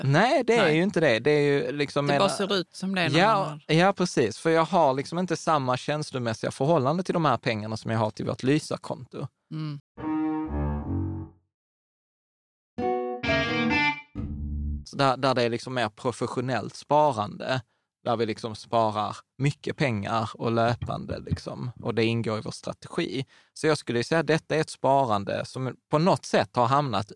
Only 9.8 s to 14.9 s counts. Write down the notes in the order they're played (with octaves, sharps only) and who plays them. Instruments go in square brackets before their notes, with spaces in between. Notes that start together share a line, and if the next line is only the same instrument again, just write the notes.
[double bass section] D#3
D2
F#1
[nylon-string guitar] B3 F#4
[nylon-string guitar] D#2 C#3 E5 [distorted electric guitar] A#3
[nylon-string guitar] A#2 D#3 B3
[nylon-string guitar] D3 A5 [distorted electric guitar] D4
[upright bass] E1 D2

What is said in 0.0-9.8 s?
Nej, det är Nej. ju inte det. Det är ju liksom... Det en- bara ser ut som det man Ja, ja, precis. För jag har liksom inte samma känslomässiga förhållande till de här pengarna som jag har till vårt Lysa-konto. Mm.